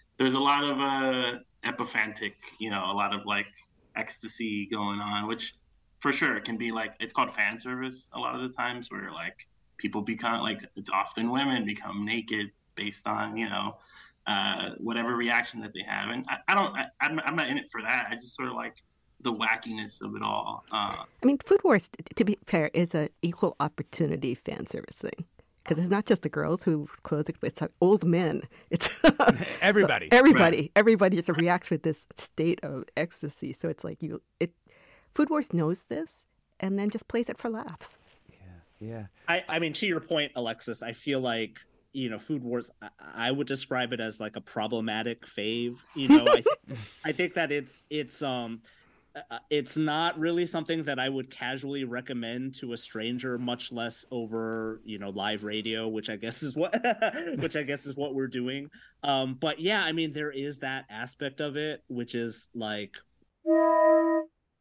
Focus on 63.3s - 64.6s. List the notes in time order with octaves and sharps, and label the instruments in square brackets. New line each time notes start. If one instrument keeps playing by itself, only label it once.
[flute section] E4 D#5